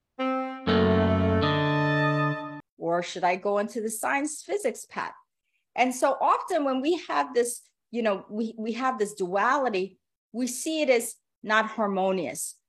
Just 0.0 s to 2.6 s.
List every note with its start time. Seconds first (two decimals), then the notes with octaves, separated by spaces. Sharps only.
0.19 C4
0.67 F#2 A3 A#3
1.42 D3 D#5 A5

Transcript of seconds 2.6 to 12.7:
or should I go into the science physics path? And so often when we have this, you know, we, we have this duality, we see it as not harmonious.